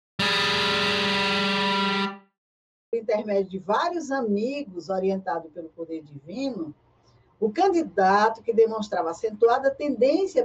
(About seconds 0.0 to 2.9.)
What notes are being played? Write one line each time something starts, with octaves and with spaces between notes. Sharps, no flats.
G3 G#4